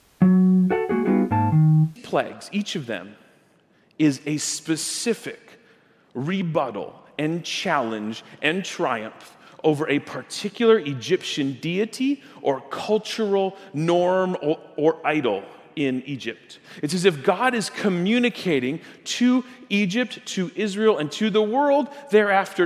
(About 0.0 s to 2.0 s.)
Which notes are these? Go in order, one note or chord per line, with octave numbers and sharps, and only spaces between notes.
F#3
F#4 A4 F#5
G#3 A#3 F#4 G#4
G3 B3 D#4 F4 F#4 G#4
G#2 A#3 A5
D#3